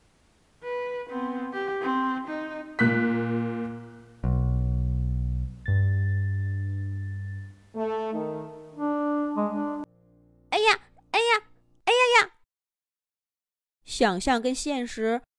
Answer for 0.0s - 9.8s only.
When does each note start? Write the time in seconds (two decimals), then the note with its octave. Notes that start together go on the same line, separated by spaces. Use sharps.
0.63 B4
1.10 B3 C4
1.53 G4
1.82 C4
2.28 D#4
2.79 A#2 F#6 B6
4.24 B1
5.66 G2 A6
7.75 A3
8.13 D#3
8.75 D4
9.37 G#3
9.53 D4